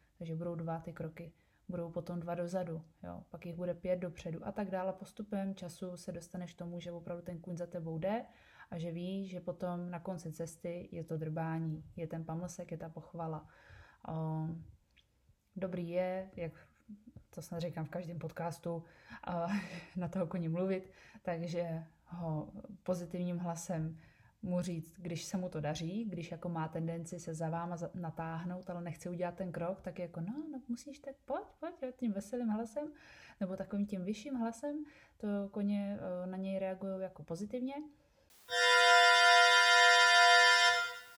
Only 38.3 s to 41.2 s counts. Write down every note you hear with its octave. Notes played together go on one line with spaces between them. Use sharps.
B4 F5 G6 A6 A#6